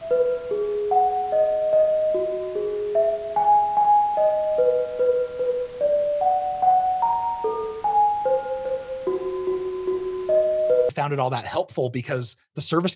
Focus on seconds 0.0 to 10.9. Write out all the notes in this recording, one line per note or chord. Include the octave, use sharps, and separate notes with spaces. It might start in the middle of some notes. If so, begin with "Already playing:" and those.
Already playing: E5
B4
G#4
F#5
D#5
D#5
F#4
G#4
E5
G#5
G#5
D#5
B4
B4
B4
D5
F#5
F#5
A#5
A4
G#5
C5
C5
F#4
F#4
F#4
D#5
B4